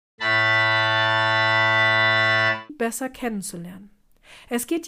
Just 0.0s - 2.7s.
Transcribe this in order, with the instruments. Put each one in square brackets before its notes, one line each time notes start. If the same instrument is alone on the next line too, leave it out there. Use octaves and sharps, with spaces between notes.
[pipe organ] A2 A5 B5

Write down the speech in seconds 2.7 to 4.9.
besser kennenzulernen. Es geht